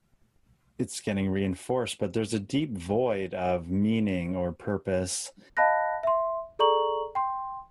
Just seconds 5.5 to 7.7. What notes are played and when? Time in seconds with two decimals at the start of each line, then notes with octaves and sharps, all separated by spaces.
5.57 D#5 F5 A5 B5 F#6 A#6
6.03 E5 C6
6.59 G#4 A4 D5 A#5 C#6 F#7
7.15 G5 C6